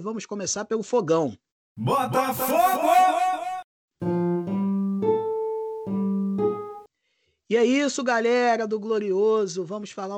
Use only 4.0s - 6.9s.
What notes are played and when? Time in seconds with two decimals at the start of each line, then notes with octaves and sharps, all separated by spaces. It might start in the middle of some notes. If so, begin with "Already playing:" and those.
4.02 F3
4.47 G3
5.02 A4
5.86 G3
6.38 G#4